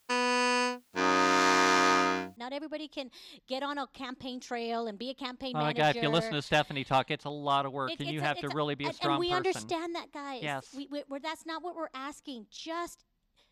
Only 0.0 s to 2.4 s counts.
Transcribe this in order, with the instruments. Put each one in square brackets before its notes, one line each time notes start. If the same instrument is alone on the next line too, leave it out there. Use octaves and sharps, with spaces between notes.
[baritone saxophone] B3
[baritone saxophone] F#2 [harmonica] C#4 D#4 F5